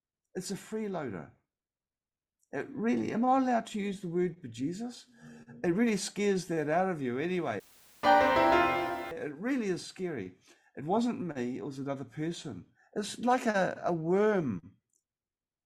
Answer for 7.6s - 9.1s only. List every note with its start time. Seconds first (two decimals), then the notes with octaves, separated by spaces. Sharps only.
8.03 D4 B4 D5 G5 A#5
8.20 C4
8.36 E4
8.52 F4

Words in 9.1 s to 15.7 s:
It really is scary. It wasn't me, it was another person. It's like a, a worm